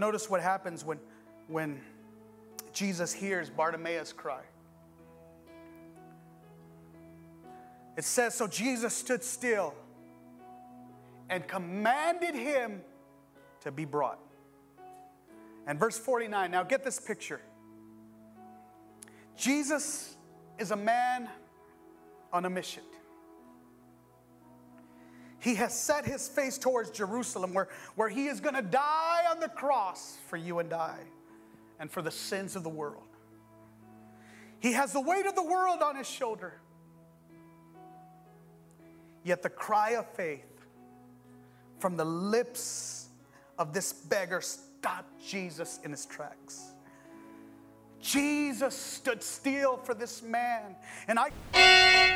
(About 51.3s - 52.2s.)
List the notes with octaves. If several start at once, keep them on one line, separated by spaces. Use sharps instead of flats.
F#4 F5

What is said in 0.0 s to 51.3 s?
notice what happens when, when Jesus hears Bartimaeus cry. It says, So Jesus stood still and commanded him to be brought. And verse 49, now get this picture. Jesus is a man on a mission. He has set his face towards Jerusalem, where, where he is going to die on the cross for you and I and for the sins of the world. He has the weight of the world on his shoulder. Yet the cry of faith from the lips of this beggar stopped Jesus in his tracks. Jesus stood still for this man. And I